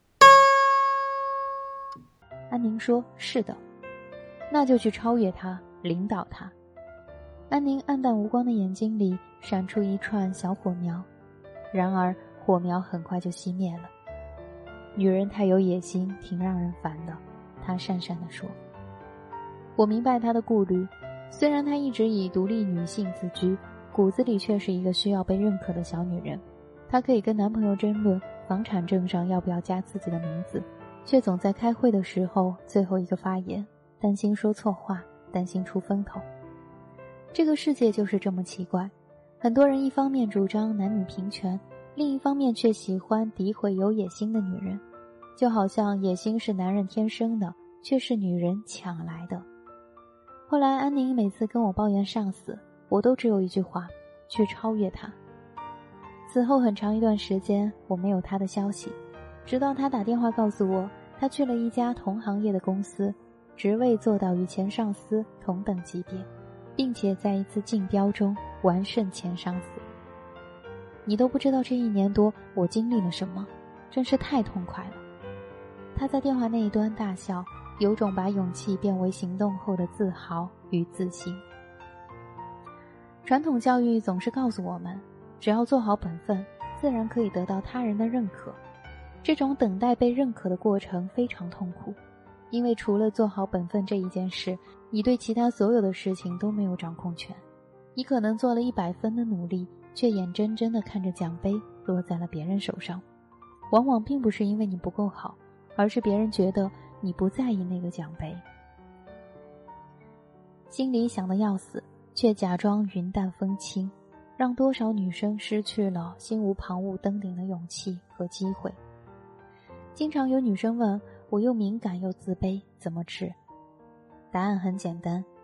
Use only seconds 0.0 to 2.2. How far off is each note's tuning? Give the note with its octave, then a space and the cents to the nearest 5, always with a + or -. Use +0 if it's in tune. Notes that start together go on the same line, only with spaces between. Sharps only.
C#5 -25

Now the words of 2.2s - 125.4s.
安宁说：“是的。”那就去超越他，领导他。安宁暗淡无光的眼睛里闪出一串小火苗，然而火苗很快就熄灭了。女人太有野心，挺让人烦的。她讪讪地说：“我明白她的顾虑。虽然她一直以独立女性自居，骨子里却是一个需要被认可的小女人。她可以跟男朋友争论房产证上要不要加自己的名字，却总在开会的时候最后一个发言，担心说错话，担心出风头。这个世界就是这么奇怪。很多人一方面主张男女平权，另一方面却喜欢诋毁有野心的女人。”就好像野心是男人天生的，却是女人抢来的。后来安宁每次跟我抱怨上司，我都只有一句话：去超越他。此后很长一段时间我没有他的消息，直到他打电话告诉我，他去了一家同行业的公司，职位做到与前上司同等级别，并且在一次竞标中完胜前上司。你都不知道这一年多我经历了什么，真是太痛快了。他在电话那一端大笑，有种把勇气变为行动后的自豪与自信。传统教育总是告诉我们，只要做好本分，自然可以得到他人的认可。这种等待被认可的过程非常痛苦，因为除了做好本分这一件事，你对其他所有的事情都没有掌控权。你可能做了一百分的努力，却眼睁睁地看着奖杯落在了别人手上，往往并不是因为你不够好。而是别人觉得你不在意那个奖杯，心里想的要死，却假装云淡风轻，让多少女生失去了心无旁骛登顶的勇气和机会。经常有女生问我，又敏感又自卑，怎么治？答案很简单：